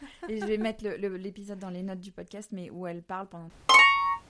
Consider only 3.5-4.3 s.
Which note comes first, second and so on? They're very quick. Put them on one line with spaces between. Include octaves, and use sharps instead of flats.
C6 C#6 A#5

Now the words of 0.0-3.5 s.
et je vais mettre l'épisode dans les notes du podcast, mais où elle parle pendant